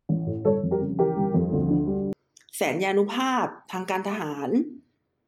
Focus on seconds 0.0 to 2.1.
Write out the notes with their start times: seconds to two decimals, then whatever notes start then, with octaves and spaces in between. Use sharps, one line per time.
0.09 A1
0.27 A2
0.45 G1 A4 C#5
0.63 F2
0.71 G4 A#4
0.81 C#3
0.99 E3 G4 A#4
1.16 G1
1.34 F2
1.52 D2
1.70 D3
1.87 G3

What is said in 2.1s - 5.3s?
แสนยานุภาพทางการทหาร